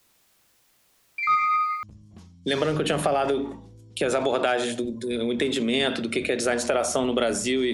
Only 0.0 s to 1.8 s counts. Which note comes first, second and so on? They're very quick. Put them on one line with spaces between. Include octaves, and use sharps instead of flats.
D7 C7 D#6